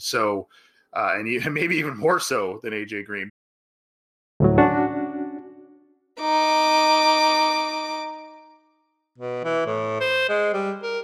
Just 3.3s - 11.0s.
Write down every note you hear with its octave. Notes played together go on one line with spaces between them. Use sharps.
D2 A2 F#3
C#4 D4 F#4
D#4 D6
B2
E3
A2
C5
G#3
G3
A#4